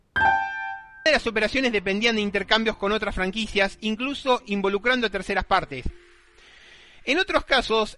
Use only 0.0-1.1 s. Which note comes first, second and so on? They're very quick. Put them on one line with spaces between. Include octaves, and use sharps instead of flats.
G6 A5 G5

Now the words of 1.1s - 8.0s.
de las operaciones dependían de intercambios con otras franquicias, incluso involucrando a terceras partes. En otros casos,